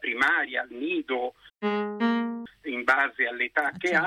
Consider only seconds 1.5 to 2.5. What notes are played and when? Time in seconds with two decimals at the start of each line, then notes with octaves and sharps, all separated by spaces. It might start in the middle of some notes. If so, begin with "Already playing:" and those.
1.63 G#3
2.00 A#3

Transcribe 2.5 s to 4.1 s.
in base all'età ah, che certo.